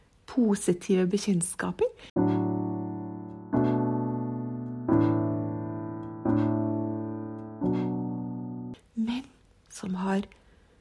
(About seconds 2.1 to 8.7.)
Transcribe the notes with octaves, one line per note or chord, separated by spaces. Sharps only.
A2 F#3 D4
B2 A3 D4
A2 E3 D4
A2 A3 D4
B2 F#3 D4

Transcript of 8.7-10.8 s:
men som har